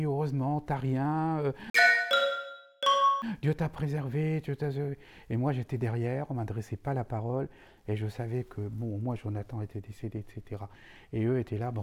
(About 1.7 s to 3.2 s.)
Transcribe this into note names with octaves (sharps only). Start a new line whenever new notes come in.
F5 F#6 A6 A#6 C#7 D7
C#5 F6
C#5 C#6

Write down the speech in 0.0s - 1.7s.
heureusement, t'as rien, euh,